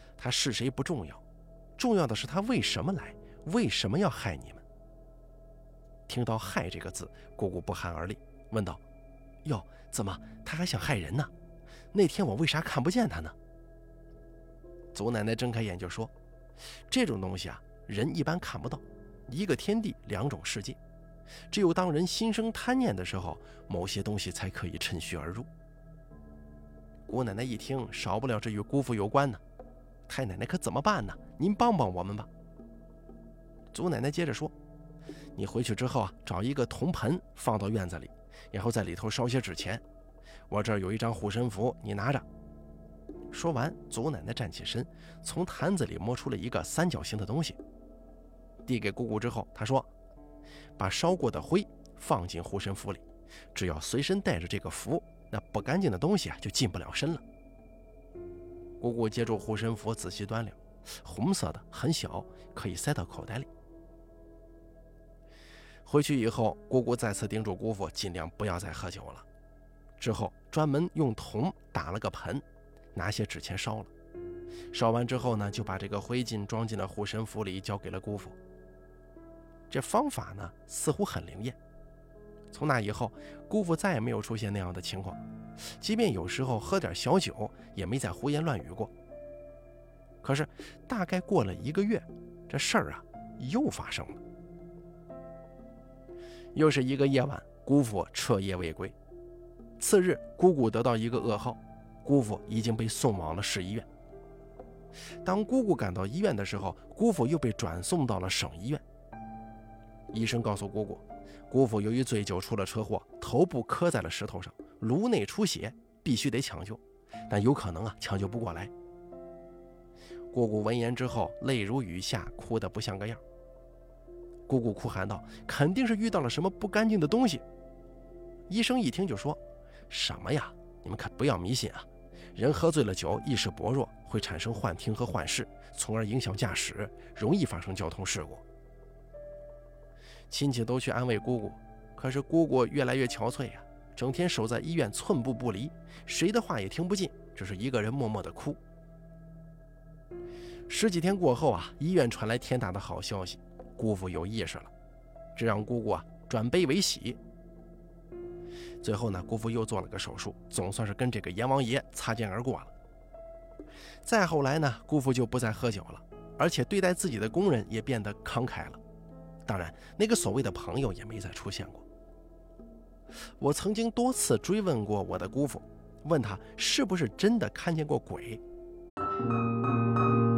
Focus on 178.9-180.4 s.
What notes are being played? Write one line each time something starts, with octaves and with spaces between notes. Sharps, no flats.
G3 E6
A#2
D#6
G3
A#2 D#6
G3
D#6
A#2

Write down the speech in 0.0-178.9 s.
：“他是谁不重要。”重要的是他为什么来？为什么要害你们？听到“害”这个字，姑姑不寒而栗，问道：“哟，怎么他还想害人呢？那天我为啥看不见他呢？”祖奶奶睁开眼就说：“这种东西啊，人一般看不到。一个天地，两种世界，只有当人心生贪念的时候，某些东西才可以趁虚而入。”姑奶奶一听，少不了这与姑父有关呢。太奶奶可怎么办呢？您帮帮我们吧。祖奶奶接着说：“你回去之后啊，找一个铜盆放到院子里，然后在里头烧些纸钱。我这儿有一张护身符，你拿着。”说完，祖奶奶站起身，从坛子里摸出了一个三角形的东西，递给姑姑之后，她说：“把烧过的灰放进护身符里，只要随身带着这个符，那不干净的东西啊就进不了身了。”姑姑接住护身符，仔细端量，红色的，很小，可以塞到口袋里。回去以后，姑姑再次叮嘱姑父尽量不要再喝酒了。之后，专门用铜打了个盆，拿些纸钱烧了。烧完之后呢，就把这个灰烬装进了护身符里，交给了姑父。这方法呢，似乎很灵验。从那以后，姑父再也没有出现那样的情况。即便有时候喝点小酒，也没再胡言乱语过。可是，大概过了一个月，这事儿啊又发生了。又是一个夜晚，姑父彻夜未归。次日，姑姑得到一个噩耗，姑父已经被送往了市医院。当姑姑赶到医院的时候，姑父又被转送到了省医院。医生告诉姑姑。姑父由于醉酒出了车祸，头部磕在了石头上，颅内出血，必须得抢救，但有可能啊抢救不过来。姑姑闻言之后，泪如雨下，哭得不像个样。姑姑哭喊道：“肯定是遇到了什么不干净的东西。”医生一听就说：“什么呀？你们可不要迷信啊！人喝醉了酒，意识薄弱，会产生幻听和幻视，从而影响驾驶，容易发生交通事故。”亲戚都去安慰姑姑，可是姑姑越来越憔悴呀，整天守在医院寸步不离，谁的话也听不进，只是一个人默默的哭。十几天过后啊，医院传来天大的好消息，姑父有意识了，这让姑姑啊转悲为喜。最后呢，姑父又做了个手术，总算是跟这个阎王爷擦肩而过了。再后来呢，姑父就不再喝酒了，而且对待自己的工人也变得慷慨了。当然，那个所谓的朋友也没再出现过。我曾经多次追问过我的姑父，问他是不是真的看见过鬼。